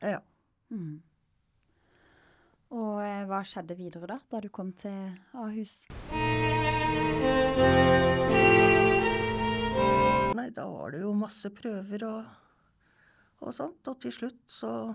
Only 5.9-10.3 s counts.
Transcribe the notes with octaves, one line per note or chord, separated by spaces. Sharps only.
A#2 A3 D#4
D#2 D#3 A3
C4
F2 C3 F3 C4
A2 F3 A3 G4
A2 A3 A#4
A#4
D2 C3 G3 C5